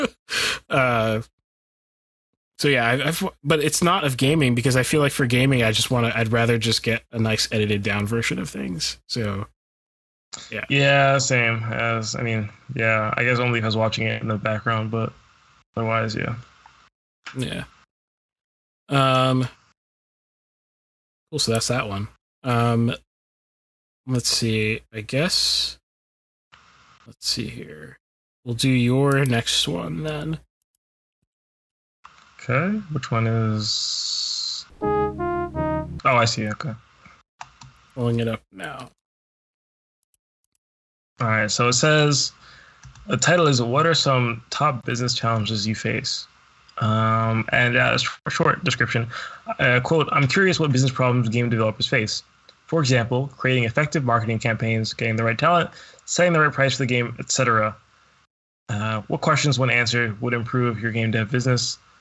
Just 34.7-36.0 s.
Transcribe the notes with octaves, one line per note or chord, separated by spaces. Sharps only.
D#2 C#3 G#3 D#4 G#4
F4
D#2 C#3 F3 D#4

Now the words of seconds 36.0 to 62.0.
Oh, I see. Okay. Pulling it up now. All right. So it says the title is "What are some top business challenges you face?" Um, and uh, a short description. Uh, quote: I'm curious what business problems game developers face. For example, creating effective marketing campaigns, getting the right talent, setting the right price for the game, etc. Uh, what questions, when answered, would improve your game dev business?